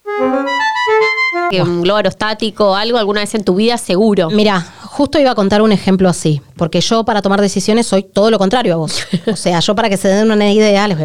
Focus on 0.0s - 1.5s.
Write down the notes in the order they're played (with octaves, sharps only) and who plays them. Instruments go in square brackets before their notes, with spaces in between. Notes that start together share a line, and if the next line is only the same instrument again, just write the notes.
[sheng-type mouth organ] G#4
C4
C#4
B5
A5
B5
A4
C6
C6
F4